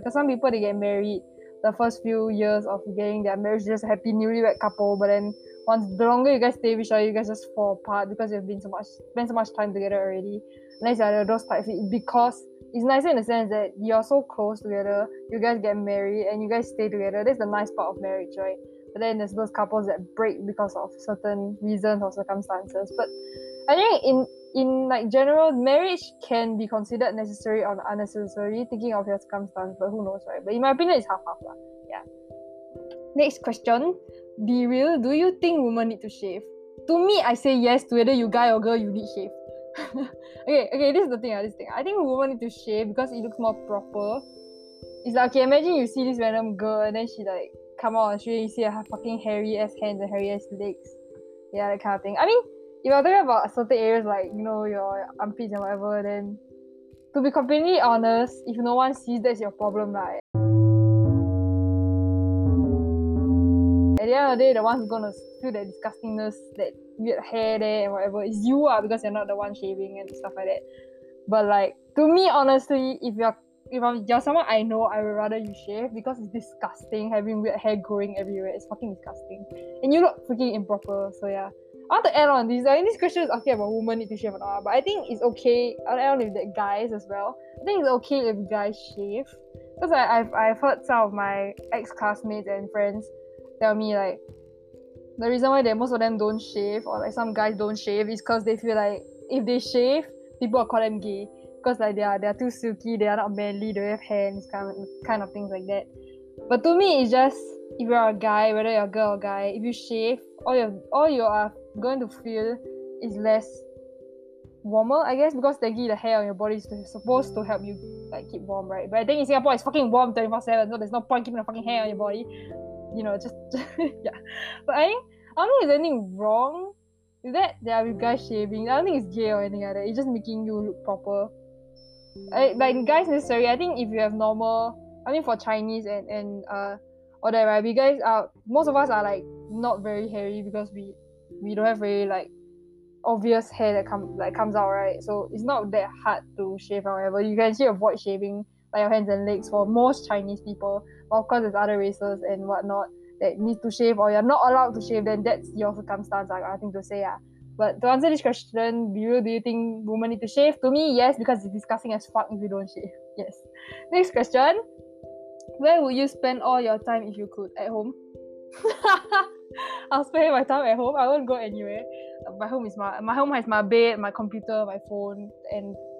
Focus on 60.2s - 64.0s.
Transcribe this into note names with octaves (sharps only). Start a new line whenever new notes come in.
A2
F#2
F2
E2
F2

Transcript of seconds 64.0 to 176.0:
At the end of the day, the one who's gonna feel that disgustingness, that weird hair there and whatever, is you ah because you're not the one shaving and stuff like that. But like to me, honestly, if you're if I'm you're someone I know, I would rather you shave because it's disgusting having weird hair growing everywhere. It's fucking disgusting, and you look freaking improper. So yeah. I want to add on this. I mean, this question is about women need to shave or not, but I think it's okay. I'll add on with the guys as well. I think it's okay if guys shave because I've I've heard some of my ex classmates and friends tell me like the reason why they most of them don't shave or like some guys don't shave is because they feel like if they shave people will call them gay because like they are they are too silky, they are not manly, they have hands, kind of kind of things like that. But to me, it's just if you're a guy, whether you're a girl or guy, if you shave, all you all you are going to feel is less warmer, I guess, because technically the hair on your body is supposed to help you like keep warm, right? But I think in Singapore it's fucking warm 24 7, so there's no point keeping the fucking hair on your body. You know, just yeah. But I think I don't think there's anything wrong with that. Yeah, with guys shaving. I don't think it's gay or anything like that. It's just making you look proper. I, like guys necessary. I think if you have normal I mean for Chinese and, and uh all that right, we guys are most of us are like not very hairy because we we don't have very like obvious hair that come like comes out, right? So it's not that hard to shave however. You can actually avoid shaving like your hands and legs for most Chinese people. But of course there's other races and whatnot that need to shave or you're not allowed to shave, then that's your circumstance, like, I think to say yeah. But to answer this question, you, do you think women need to shave? To me, yes, because it's disgusting as fuck if you don't shave. Yes. Next question. Where would you spend all your time if you could? At home? I'll spend my time at home. I won't go anywhere. My home is my my home has my bed, my computer, my phone, and